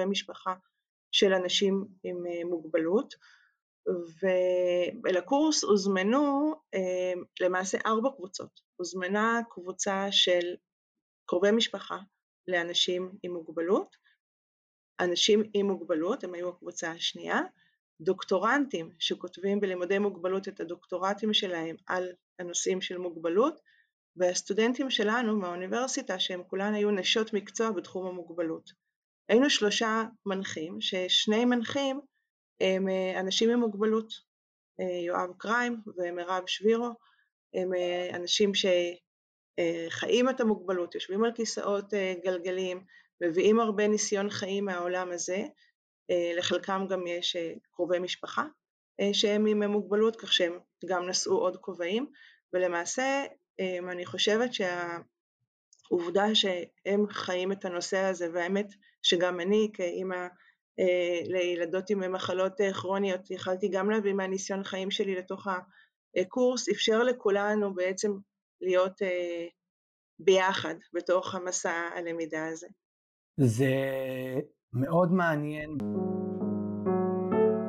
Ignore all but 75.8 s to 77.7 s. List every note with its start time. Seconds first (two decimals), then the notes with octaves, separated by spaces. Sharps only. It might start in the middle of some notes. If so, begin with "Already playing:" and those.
Already playing: G#2
75.95 F#3
76.41 G#2
76.86 F#3
77.32 A2 A4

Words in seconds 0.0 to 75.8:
משפחה של אנשים עם מוגבלות, ולקורס הוזמנו למעשה ארבע קבוצות, הוזמנה קבוצה של קרובי משפחה לאנשים עם מוגבלות, אנשים עם מוגבלות, הם היו הקבוצה השנייה, דוקטורנטים שכותבים בלימודי מוגבלות את הדוקטורטים שלהם על הנושאים של מוגבלות, והסטודנטים שלנו מהאוניברסיטה שהם כולן היו נשות מקצוע בתחום המוגבלות. היינו שלושה מנחים, ששני מנחים הם אה, אנשים עם מוגבלות, אה, יואב קריים ומירב שבירו, הם אה, אנשים שחיים את המוגבלות, יושבים על כיסאות גלגלים, מביאים הרבה ניסיון חיים מהעולם הזה, לחלקם גם יש קרובי משפחה שהם עם מוגבלות, כך שהם גם נשאו עוד כובעים, ולמעשה אני חושבת שהעובדה שהם חיים את הנושא הזה, והאמת שגם אני כאימא אה, לילדות עם מחלות אה, כרוניות, יכלתי גם להביא מהניסיון חיים שלי לתוך הקורס, אפשר לכולנו בעצם להיות אה, ביחד בתוך המסע הלמידה הזה. זה מאוד מעניין